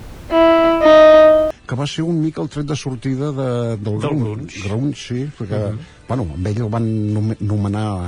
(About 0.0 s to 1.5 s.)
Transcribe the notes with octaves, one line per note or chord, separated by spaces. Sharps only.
E4
D#4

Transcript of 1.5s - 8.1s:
que va ser un mica el tret de sortida de, del, Del grunge. grunge. sí, perquè, Mhm. bueno, amb ell el van nome-